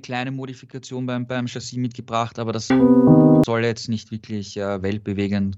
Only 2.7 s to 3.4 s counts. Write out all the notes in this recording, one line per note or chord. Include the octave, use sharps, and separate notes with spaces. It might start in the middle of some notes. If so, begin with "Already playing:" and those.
Already playing: C3
B3
D#3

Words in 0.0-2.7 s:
kleine Modifikation beim, beim Chassis mitgebracht, aber das